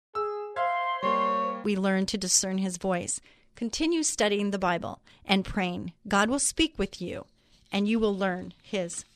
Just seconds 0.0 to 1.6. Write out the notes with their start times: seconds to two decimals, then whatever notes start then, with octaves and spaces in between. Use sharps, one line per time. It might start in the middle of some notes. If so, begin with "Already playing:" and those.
0.15 G#4 E6
0.56 C5 E5 F5 C6 G#6
1.03 G3 A#3 C#5